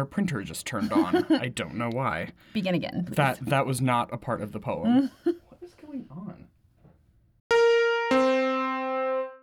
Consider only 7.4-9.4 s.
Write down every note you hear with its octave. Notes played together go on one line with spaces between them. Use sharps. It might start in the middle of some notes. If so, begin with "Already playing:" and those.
A#4
C4